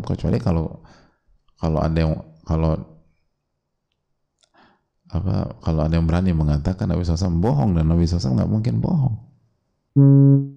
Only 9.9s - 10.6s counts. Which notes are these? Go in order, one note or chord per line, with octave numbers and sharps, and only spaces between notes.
C#3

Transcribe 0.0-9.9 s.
kecuali kalau kalau ada yang kalau apa kalau ada yang berani mengatakan Nabi SAW bohong dan Nabi SAW nggak mungkin bohong